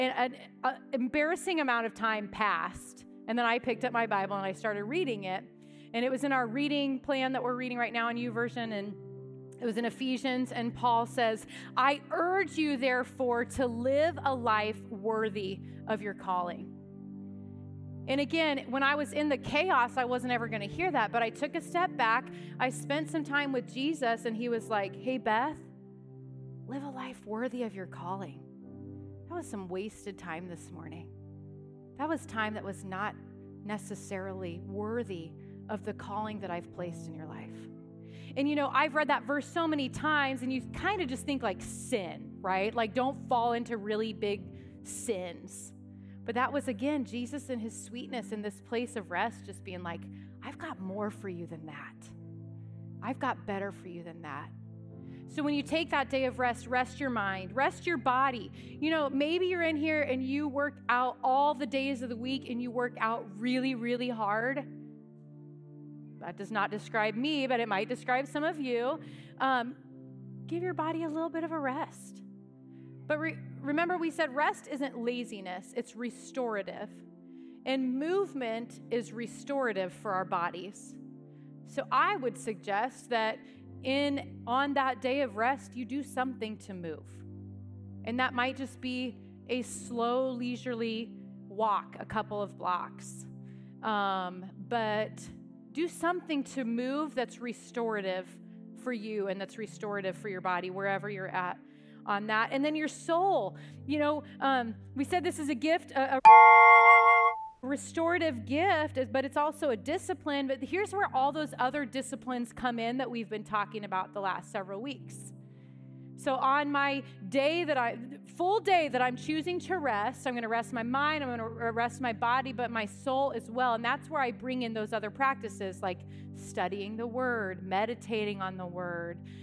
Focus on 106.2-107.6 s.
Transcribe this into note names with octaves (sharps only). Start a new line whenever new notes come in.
A#4 F5 A5 C#6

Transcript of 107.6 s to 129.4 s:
restorative gift, but it's also a discipline. But here's where all those other disciplines come in that we've been talking about the last several weeks. So on my day that I, full day that I'm choosing to rest, I'm going to rest my mind, I'm going to rest my body, but my soul as well. And that's where I bring in those other practices like studying the word, meditating on the word,